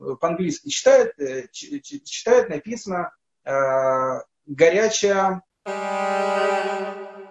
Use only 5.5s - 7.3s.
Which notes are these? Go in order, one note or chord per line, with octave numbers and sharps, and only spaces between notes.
G3 G#3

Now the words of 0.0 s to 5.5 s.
По-английски читает, читает, написано горячая,